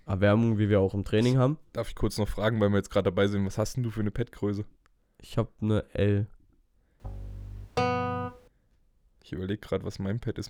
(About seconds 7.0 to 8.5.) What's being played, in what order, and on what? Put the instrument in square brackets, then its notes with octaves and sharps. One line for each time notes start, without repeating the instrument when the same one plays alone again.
[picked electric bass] G1
[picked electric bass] G2 B2 F3 [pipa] B3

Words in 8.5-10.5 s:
Ich überlege gerade, was mein Pad ist.